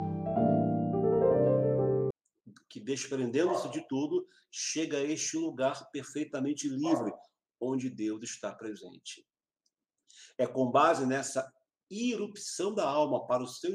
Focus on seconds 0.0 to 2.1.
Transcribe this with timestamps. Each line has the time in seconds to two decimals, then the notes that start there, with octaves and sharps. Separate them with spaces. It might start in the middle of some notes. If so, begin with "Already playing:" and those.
Already playing: G2 E3 A3 G5
0.26 E5
0.36 A2 E3 G3 A#3 D4 F5
0.93 G4
1.03 A4
1.12 A#4
1.21 C5
1.30 C3 G3 D4 D5
1.46 C5
1.62 A4
1.73 A4
1.78 G4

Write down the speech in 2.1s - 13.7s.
que desprendendo-se de tudo, chega a este lugar perfeitamente livre, onde Deus está presente. É com base nessa irrupção da alma para o seu